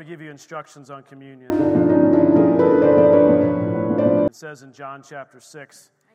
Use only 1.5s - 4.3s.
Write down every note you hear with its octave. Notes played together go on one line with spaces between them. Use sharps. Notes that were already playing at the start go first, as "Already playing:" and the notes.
Already playing: G2 D#4 F4
D3 D4
F3 D4
G2 C#4 D#4
G2
D4 E4
D3
F3 G#4 A#4
G2
A4 B4
G2
D3 C5 D5
F3 C5 D5
G2 B4 C#5
F3
F3
A2
A2
F3
C5 D5
F3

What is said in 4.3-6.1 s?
it says in John chapter 6,